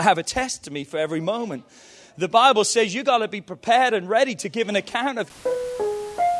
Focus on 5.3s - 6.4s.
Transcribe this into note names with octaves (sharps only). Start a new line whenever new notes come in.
B4
G#4
F5